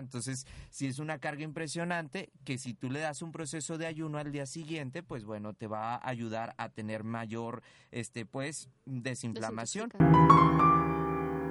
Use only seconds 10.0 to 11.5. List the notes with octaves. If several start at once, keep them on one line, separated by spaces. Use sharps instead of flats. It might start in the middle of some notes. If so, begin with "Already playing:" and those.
Already playing: D#2 C#3 E3
B5
C#6
C6
D6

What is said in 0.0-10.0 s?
Entonces, si es una carga impresionante, que si tú le das un proceso de ayuno al día siguiente, pues bueno, te va a ayudar a tener mayor, este, pues, desinflamación,